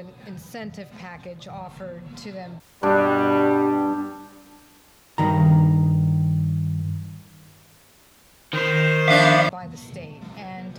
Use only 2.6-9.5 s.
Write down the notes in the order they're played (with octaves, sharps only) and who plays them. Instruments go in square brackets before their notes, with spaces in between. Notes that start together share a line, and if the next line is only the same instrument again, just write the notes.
[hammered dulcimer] G2 D4 [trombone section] B2 G3
[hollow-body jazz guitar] G2 D#3 A#5
[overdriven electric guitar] D#3 [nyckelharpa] C5
[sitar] F3 B3 D4 [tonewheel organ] E5 F5 D6